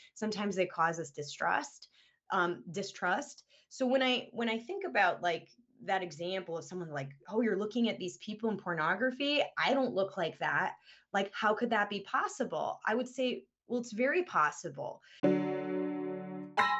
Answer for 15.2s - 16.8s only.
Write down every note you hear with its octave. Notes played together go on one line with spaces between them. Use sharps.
D3 F#3
G#5 B5 C6 E6 A#6